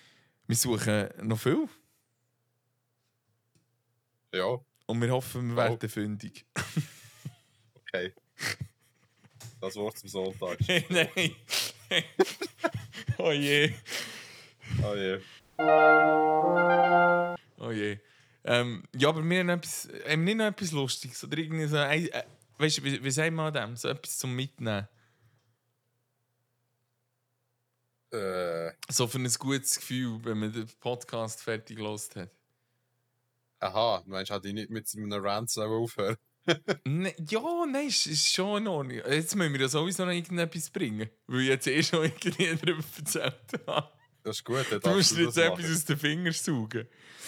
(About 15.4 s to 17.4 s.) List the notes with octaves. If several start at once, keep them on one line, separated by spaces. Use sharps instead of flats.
D#3 F5
D#5
F5
D#3
F3
F5
G5
F3 F5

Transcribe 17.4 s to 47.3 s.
Oh je. Ähm, ja, aber wir haben, etwas, haben nicht noch etwas Lustiges. Oder irgendwie so. Äh, weißt du, wie, wie sagt man dem? So etwas zum Mitnehmen. Äh, So für ein gutes Gefühl, wenn man den Podcast fertig gelost hat. aha, meinst du, hätte ich nicht mit einem Rant aufhören Ne, ja, nein, ist, ist schon in Ordnung. Jetzt müssen wir ja sowieso noch irgendetwas bringen. Weil ich jetzt eh schon irgendwie darüber erzählt habe. Das ist gut, dann Du musst darfst jetzt etwas aus den Fingern saugen.